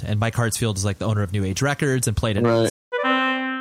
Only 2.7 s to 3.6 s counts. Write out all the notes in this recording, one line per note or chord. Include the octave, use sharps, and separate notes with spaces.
B4
D5
C4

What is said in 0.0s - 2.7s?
and Mike Hartsfield is like the owner of New Age Records and played at Right.